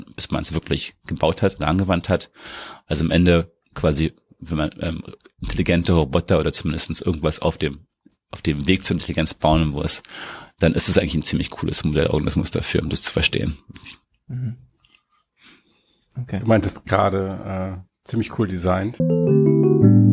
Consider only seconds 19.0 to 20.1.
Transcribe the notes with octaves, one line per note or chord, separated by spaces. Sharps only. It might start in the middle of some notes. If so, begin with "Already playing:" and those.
Already playing: E3 B3 C5
A4
D3 A3 C4 G4
E4
F#4
A2 G3 B3 D4